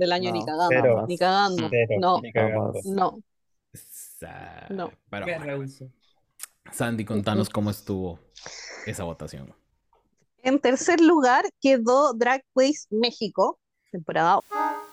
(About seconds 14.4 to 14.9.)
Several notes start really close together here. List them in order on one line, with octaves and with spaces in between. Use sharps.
G#4 D4 D#4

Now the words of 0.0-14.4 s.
del año ni cagando, cero. ni cagando. Cero, No, ni cagando. no. No. Pero bueno. Sandy, contanos cómo estuvo esa votación. En tercer lugar quedó Drag Race México, temporada